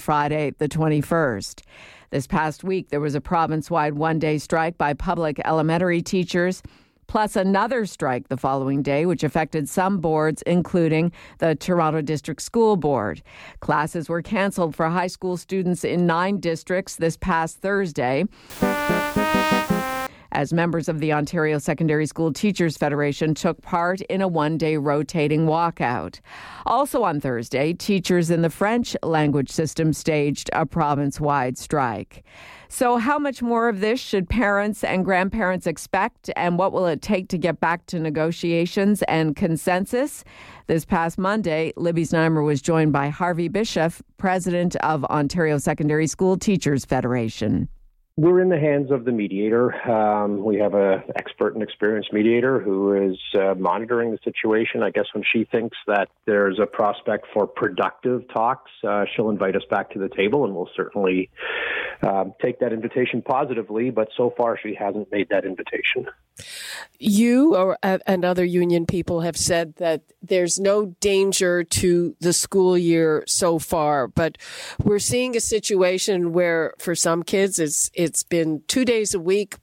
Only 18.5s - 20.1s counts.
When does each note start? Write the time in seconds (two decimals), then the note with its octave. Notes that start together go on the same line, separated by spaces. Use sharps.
18.62 G3 B3 D4
18.89 F3 G#3
19.16 G#3 C4 D#4
19.34 G3 B3
19.51 G3 B3
19.69 F3 G#3 C4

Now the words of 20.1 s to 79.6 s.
as members of the Ontario Secondary School Teachers Federation took part in a one day rotating walkout. Also on Thursday, teachers in the French language system staged a province wide strike. So, how much more of this should parents and grandparents expect, and what will it take to get back to negotiations and consensus? This past Monday, Libby Znaimer was joined by Harvey Bischof, president of Ontario Secondary School Teachers Federation. We're in the hands of the mediator. Um, we have an expert and experienced mediator who is uh, monitoring the situation. I guess when she thinks that there's a prospect for productive talks, uh, she'll invite us back to the table, and we'll certainly um, take that invitation positively. But so far, she hasn't made that invitation. You or uh, and other union people have said that there's no danger to the school year so far, but we're seeing a situation where for some kids it's it's been two days a week